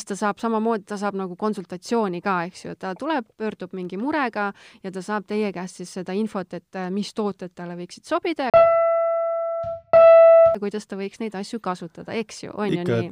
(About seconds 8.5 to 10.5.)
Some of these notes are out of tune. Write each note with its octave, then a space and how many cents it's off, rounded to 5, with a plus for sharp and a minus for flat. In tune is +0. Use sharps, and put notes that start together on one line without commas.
E5 +20
E5 +5